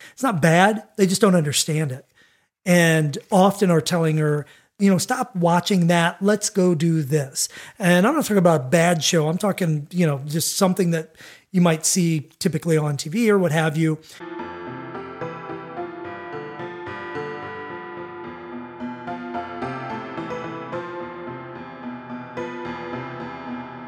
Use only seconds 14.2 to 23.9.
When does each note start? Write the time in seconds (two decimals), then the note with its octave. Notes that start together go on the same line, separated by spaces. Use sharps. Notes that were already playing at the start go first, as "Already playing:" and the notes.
Already playing: E3 F3
14.39 F2
14.67 C3
14.95 F2 G4
15.21 E3 B4
15.49 E3 G4
15.77 F3 F4
16.04 G2
16.32 D3
16.59 F3
16.86 G2
17.15 D3
17.42 G2
17.70 F3
17.97 F3
18.24 E2
18.52 B2
18.80 B2
19.07 F3 F4
19.34 F2 F4
19.62 C3 G4
19.90 A2 A4
20.17 E3
20.30 B4
20.44 E3
20.72 F3 C5
21.00 E2
21.27 C3
21.55 E2
21.83 B2
22.09 B2
22.37 F3 B4
22.65 E2
22.93 C3
23.20 E2
23.47 B2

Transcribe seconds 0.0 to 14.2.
It's not bad, they just don't understand it. And often are telling her, you know, stop watching that. Let's go do this. And I'm not talking about a bad show. I'm talking, you know, just something that you might see typically on TV or what have you.